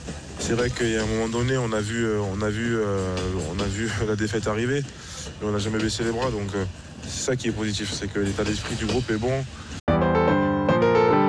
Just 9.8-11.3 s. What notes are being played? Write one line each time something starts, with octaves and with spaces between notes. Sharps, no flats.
E2 E3 G3 D5
C5
A4
G2 D3 G3 C5
A#2 F3 C5
A#4
A4
D3 G3 A4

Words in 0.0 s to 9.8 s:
c'est vrai qu'il y un moment donné, on a vu, euh, la défaite arriver, mais on n'a jamais baissé les bras. Donc, c'est ça qui est positif, c'est que l'état d'esprit du groupe est bon